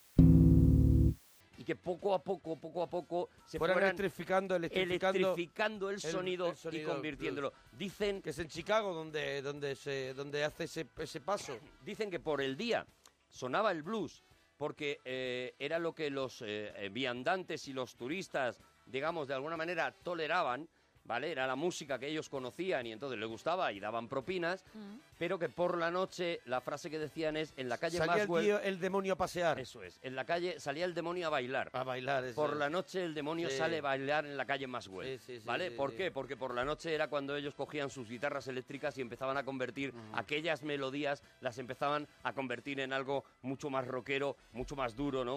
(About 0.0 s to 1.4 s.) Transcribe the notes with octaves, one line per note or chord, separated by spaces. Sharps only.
A1 D2 E3 C4